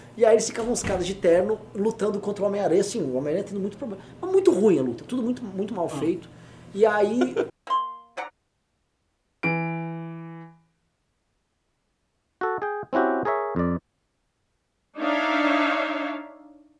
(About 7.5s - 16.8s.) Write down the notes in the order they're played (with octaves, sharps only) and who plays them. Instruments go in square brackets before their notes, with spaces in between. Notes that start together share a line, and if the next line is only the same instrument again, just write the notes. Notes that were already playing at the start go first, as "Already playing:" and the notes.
[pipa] A#3 C6
D3 D5 F#5 A#5
[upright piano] E3 D7
[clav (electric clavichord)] F#4 A4
G#4 G5
C4 C#4 E4 F#4 G4
G#4 A#4 C#5 E5
F2 D5
[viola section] D4 D#4 C#5 E5 F5